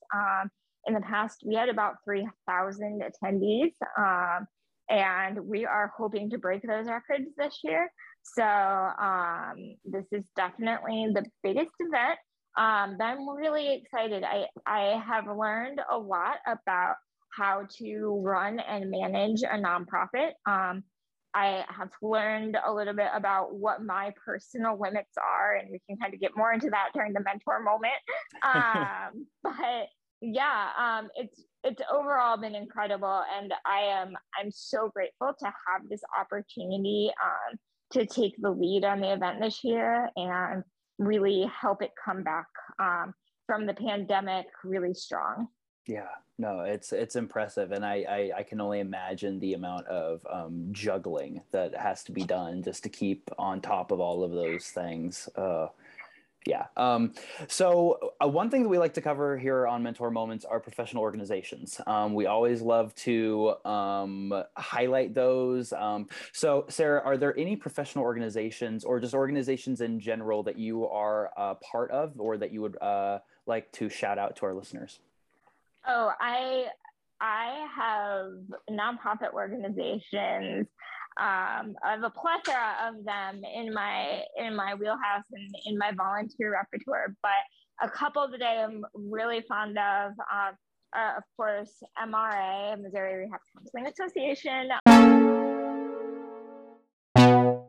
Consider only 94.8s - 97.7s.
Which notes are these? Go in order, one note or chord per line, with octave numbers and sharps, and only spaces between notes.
A#3 C#4 A4
B2 B3